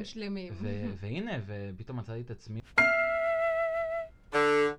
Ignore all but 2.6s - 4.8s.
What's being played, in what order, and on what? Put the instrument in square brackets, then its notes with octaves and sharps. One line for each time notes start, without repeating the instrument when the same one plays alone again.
[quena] E5 [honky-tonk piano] F6 C7
[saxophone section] D3 [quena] A4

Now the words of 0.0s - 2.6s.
שלמים. ו- והנה, ופתאום מצאתי את עצמי